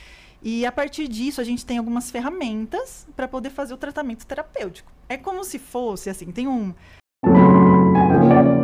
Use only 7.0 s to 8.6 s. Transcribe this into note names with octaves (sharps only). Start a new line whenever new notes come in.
C#3 F#3 A3 C4 A5
B5
C6
C6
B5
G#5
C#3 F3 A#3 C#4 G5
D5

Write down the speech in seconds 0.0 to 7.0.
E a partir disso a gente tem algumas ferramentas para poder fazer o tratamento terapêutico. É como se fosse assim, tem um